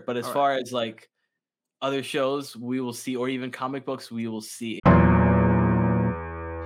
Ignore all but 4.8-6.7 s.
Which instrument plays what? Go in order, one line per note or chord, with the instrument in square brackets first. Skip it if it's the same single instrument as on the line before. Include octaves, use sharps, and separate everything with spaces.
[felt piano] E2 C6 [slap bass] A#2 F#3